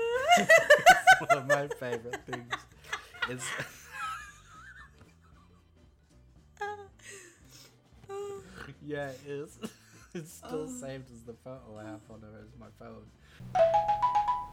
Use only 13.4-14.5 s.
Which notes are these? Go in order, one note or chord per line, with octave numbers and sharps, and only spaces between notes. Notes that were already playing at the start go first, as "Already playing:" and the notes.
Already playing: B2 F#3
F#5
E5
G#5
G#5
B5
G#5
B5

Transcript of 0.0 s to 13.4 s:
One of my favourite things is. yeah, it is. It's still saved as the photo I have on her as my phone.